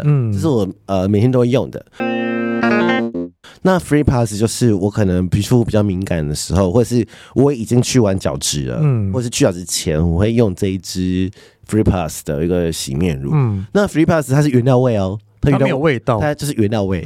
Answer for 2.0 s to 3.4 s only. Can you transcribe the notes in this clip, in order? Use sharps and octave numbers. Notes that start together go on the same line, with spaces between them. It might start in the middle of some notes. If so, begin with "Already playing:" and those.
Already playing: A#2 C4
A#2 A#3
G#3
F3
C4
A#2
F2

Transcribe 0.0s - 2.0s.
嗯，这是我呃每天都会用的。